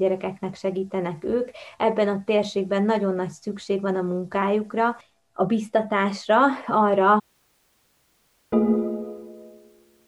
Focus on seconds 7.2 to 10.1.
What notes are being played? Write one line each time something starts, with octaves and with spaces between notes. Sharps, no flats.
A3 A#3 F4 G#4 B4 D#5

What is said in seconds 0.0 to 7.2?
gyerekeknek segítenek ők. Ebben a térségben nagyon nagy szükség van a munkájukra, a biztatásra, arra,